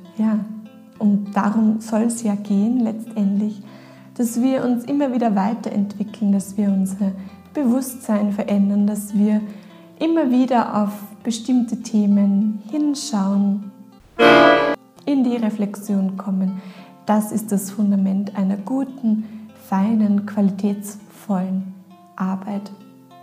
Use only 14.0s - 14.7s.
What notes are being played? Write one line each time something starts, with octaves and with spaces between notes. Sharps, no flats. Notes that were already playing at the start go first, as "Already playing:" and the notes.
C#3 F3 A#3 D4 E4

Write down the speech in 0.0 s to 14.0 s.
ja, und darum soll es ja gehen letztendlich, dass wir uns immer wieder weiterentwickeln, dass wir unser Bewusstsein verändern, dass wir immer wieder auf bestimmte Themen hinschauen,